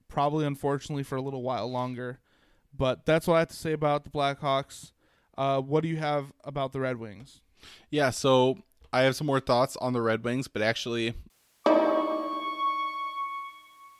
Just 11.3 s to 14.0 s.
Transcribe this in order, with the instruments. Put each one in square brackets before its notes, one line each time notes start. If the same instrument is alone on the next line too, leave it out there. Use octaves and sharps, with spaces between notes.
[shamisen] D#4 E4 D5 [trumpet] C#6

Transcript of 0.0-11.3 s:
Probably, unfortunately, for a little while longer. But that's what I have to say about the Blackhawks. Uh, what do you have about the Red Wings? Yeah, so I have some more thoughts on the Red Wings, but actually,